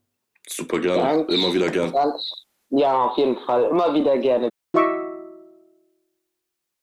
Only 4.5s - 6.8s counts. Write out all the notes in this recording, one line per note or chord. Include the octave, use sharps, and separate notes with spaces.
E4 F#4 D#5 E5 C#6 D6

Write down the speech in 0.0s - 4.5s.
Super gerne. Danke. Immer wieder gern. Danke. Ja, auf jeden Fall. Immer wieder gerne.